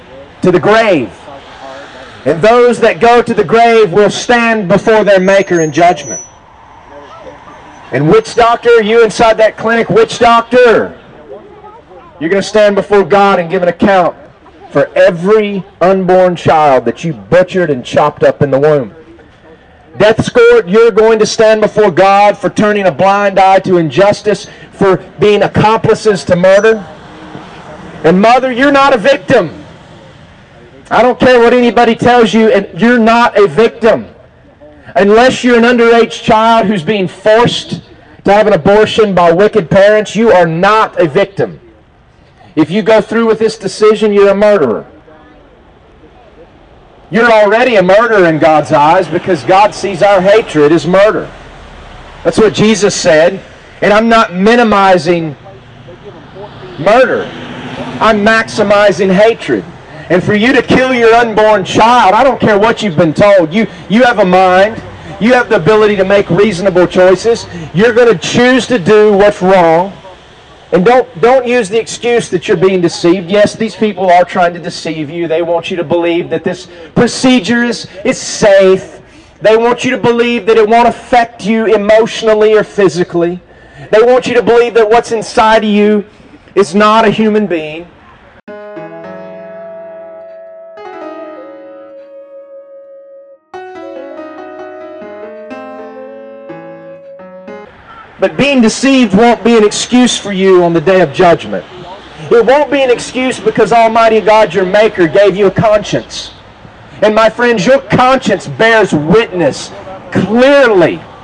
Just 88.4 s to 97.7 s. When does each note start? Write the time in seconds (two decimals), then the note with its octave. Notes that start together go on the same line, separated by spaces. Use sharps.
88.48 G#3 D#5
88.76 E3
88.90 E5
89.04 F#3
90.77 G#4
90.85 F#4
90.93 E4
91.00 D#4 D#5
91.11 E5
91.23 D#5
91.36 C5
91.42 C#5
93.54 F#4
93.75 E4
93.82 C#5
93.95 C#4 C5
94.02 C#5
94.10 D#5
94.17 D#4
94.38 F#4
94.59 F#4
94.81 E4
95.01 G#3
95.22 A3
95.50 C4
95.78 A3
95.94 C5
96.07 C#5
96.49 E3
97.19 F#3
97.48 G#3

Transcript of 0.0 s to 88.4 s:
to the grave. And those that go to the grave will stand before their Maker in judgment. And witch doctor, you inside that clinic, witch doctor, you're going to stand before God and give an account for every unborn child that you butchered and chopped up in the womb. Death scored, you're going to stand before God for turning a blind eye to injustice, for being accomplices to murder. And mother, you're not a victim. I don't care what anybody tells you, and you're not a victim unless you're an underage child who's being forced to have an abortion by wicked parents, you are not a victim. If you go through with this decision, you're a murderer. You're already a murderer in God's eyes because God sees our hatred as murder. That's what Jesus said. And I'm not minimizing murder. I'm maximizing hatred. And for you to kill your unborn child, I don't care what you've been told. You, you have a mind. You have the ability to make reasonable choices. You're going to choose to do what's wrong. And don't, don't use the excuse that you're being deceived. Yes, these people are trying to deceive you. They want you to believe that this procedure is, is safe. They want you to believe that it won't affect you emotionally or physically. They want you to believe that what's inside of you is not a human being.